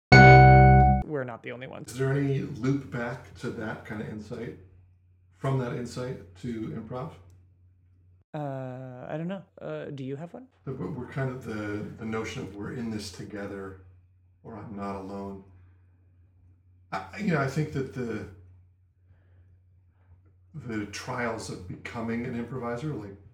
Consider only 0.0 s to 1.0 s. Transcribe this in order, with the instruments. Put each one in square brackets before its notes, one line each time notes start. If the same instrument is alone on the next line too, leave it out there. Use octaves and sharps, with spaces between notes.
[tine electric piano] C2 G3 F#5 C#7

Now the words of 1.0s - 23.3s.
we're not the only ones. Is there any loop back to that kind of insight? From that insight to improv? Uh, I don't know. Uh, do you have one? We're we're kind of the, the notion of we're in this together or I'm not alone. I, I- you know, I think that the the trials of becoming an improviser, like